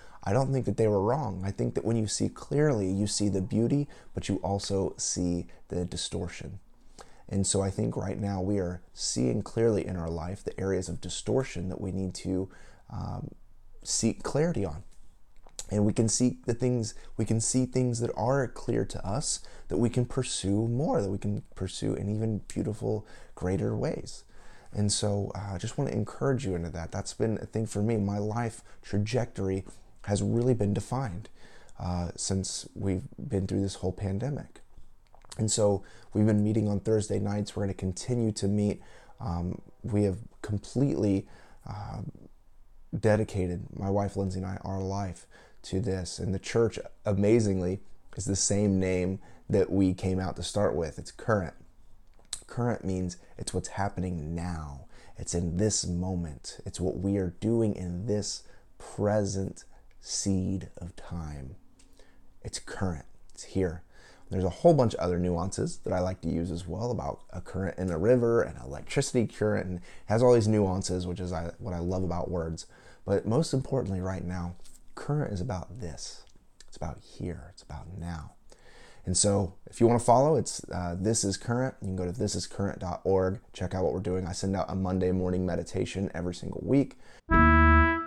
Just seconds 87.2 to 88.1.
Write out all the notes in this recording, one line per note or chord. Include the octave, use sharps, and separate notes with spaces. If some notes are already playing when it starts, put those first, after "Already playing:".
D#2 A3 E4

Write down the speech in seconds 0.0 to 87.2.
I don't think that they were wrong. I think that when you see clearly, you see the beauty, but you also see the distortion. And so I think right now we are seeing clearly in our life the areas of distortion that we need to um, seek clarity on. And we can see the things, we can see things that are clear to us that we can pursue more, that we can pursue in even beautiful, greater ways. And so uh, I just want to encourage you into that. That's been a thing for me. My life trajectory has really been defined uh, since we've been through this whole pandemic. And so we've been meeting on Thursday nights. We're going to continue to meet. Um, we have completely uh, dedicated, my wife Lindsay and I, our life to this. And the church, amazingly, is the same name that we came out to start with. It's current. Current means it's what's happening now, it's in this moment, it's what we are doing in this present seed of time. It's current, it's here. There's a whole bunch of other nuances that I like to use as well about a current in a river and electricity current and has all these nuances, which is what I love about words. But most importantly, right now, current is about this. It's about here. It's about now. And so, if you want to follow, it's uh, This Is Current. You can go to thisiscurrent.org, check out what we're doing. I send out a Monday morning meditation every single week.